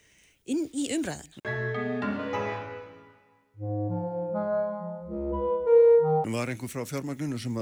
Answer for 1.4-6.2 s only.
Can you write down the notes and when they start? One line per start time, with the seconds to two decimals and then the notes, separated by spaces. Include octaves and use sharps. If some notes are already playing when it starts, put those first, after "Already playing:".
1.45 B2 A3 G#6 B6
1.74 G#3 B3
2.02 F#2 G#3 D4 F6
2.18 B4
2.33 A1 G#4 B5 E6
3.56 G#2
3.89 F3
4.34 G#3
4.78 F3
5.03 C#2
5.32 B4
5.66 A#4
6.01 D#3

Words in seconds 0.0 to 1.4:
inn í umræðina.